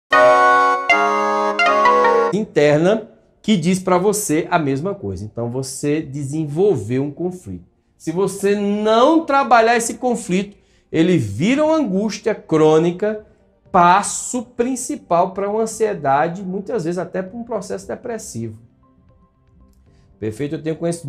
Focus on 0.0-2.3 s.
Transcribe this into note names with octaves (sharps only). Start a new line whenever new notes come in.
C#4 F#4 B4 D#5 F#5
G#3 D#4 G#4 C#5 F5
F5
G#3 C#4 F#4 C#5 D#5
B4
A#4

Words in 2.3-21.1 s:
interna que diz para você a mesma coisa. Então você desenvolveu um conflito. Se você não trabalhar esse conflito, ele vira uma angústia crônica, passo principal para uma ansiedade, muitas vezes até para um processo depressivo. Perfeito? Eu tenho conhecido